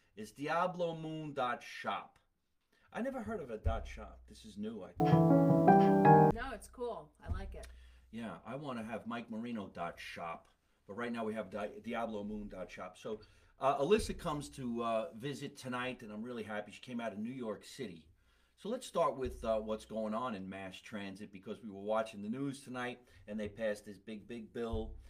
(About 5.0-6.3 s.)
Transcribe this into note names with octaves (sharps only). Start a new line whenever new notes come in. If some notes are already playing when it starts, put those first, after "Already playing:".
Already playing: D3 E3
E3
C#4
E3
G3 G5
D4
D#3 G#5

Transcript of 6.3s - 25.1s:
No, it's cool. I like it. Yeah, I want to have Mike Marino dot shop, but right now we have Di- Diablo Moon dot shop. So uh, Elissa comes to uh, visit tonight, and I'm really happy. She came out of New York City. So let's start with uh, what's going on in mass transit because we were watching the news tonight, and they passed this big, big bill